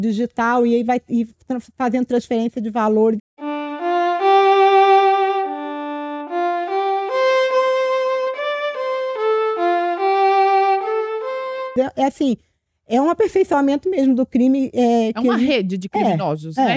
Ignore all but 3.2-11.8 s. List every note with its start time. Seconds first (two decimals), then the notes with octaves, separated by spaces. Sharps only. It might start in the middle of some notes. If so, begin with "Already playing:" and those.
3.41 D4
3.82 F4
4.22 G4
5.46 D4
6.30 F4
6.70 G4
7.11 C5
7.53 C5
8.36 D5
8.77 C5
9.18 A4
9.59 F4
10.00 G4
10.83 A4
11.24 C5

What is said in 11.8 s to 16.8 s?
É, é, assim, é um aperfeiçoamento mesmo do crime. É, é uma rede de criminosos, é, né?